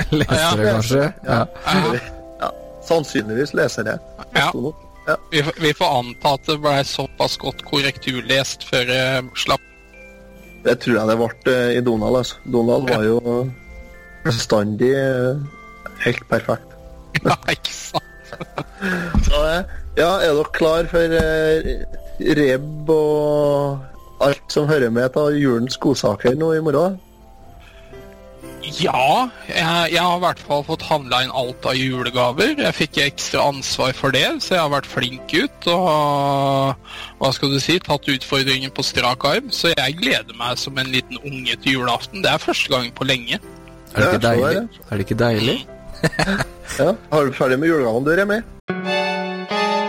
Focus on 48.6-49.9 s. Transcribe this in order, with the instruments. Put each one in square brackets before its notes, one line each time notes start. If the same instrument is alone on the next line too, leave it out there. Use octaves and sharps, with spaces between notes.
[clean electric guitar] F#3
[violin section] G#4 D5 F#5 A5
[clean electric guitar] G#3 [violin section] G#4 D5 A5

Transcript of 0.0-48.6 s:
lesere, ja. kanskje? Ja. Ja, Ja, sannsynligvis lesere. ja. Ja. Vi, får- vi får anta at det ble såpass godt korrekturlest før det slapp. Det tror jeg det ble uh, i Donald. Altså. Donald var jo bestandig uh, helt perfekt. Ja, ikke sant? Så, eh, ja, er dere klar for rebb og alt som hører med til julens godsaker nå i morgen? Ja, jeg, jeg har i hvert fall fått handla inn alt av julegaver. Jeg fikk ekstra ansvar for det, så jeg har vært flink ut og hva skal du si, tatt utfordringen på strak arm. Så jeg gleder meg som en liten unge til julaften. Det er første gang på lenge. Er det ikke er deilig? det. Er det ikke deilig? Ja, Har du ferdig med julegavene du, Remi?